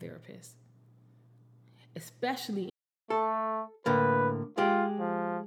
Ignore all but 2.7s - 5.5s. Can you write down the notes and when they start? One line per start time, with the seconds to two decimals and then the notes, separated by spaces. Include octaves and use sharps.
3.10 A3 A4
3.86 A2 D3 A#3 B4
4.58 G#3 F4 G4
4.99 F3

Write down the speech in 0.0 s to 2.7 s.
therapists, especially